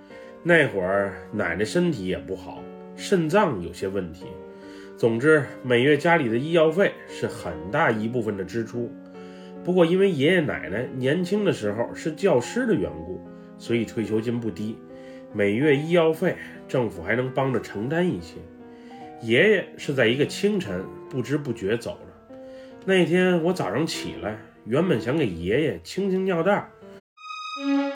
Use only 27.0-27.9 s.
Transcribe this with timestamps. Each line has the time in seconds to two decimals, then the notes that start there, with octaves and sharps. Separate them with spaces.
27.16 D#6
27.55 C#4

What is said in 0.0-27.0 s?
那会儿奶奶身体也不好，肾脏有些问题，总之每月家里的医药费是很大一部分的支出。不过因为爷爷奶奶年轻的时候是教师的缘故，所以退休金不低。每月医药费，政府还能帮着承担一些。爷爷是在一个清晨不知不觉走了。那天我早上起来，原本想给爷爷清清尿袋，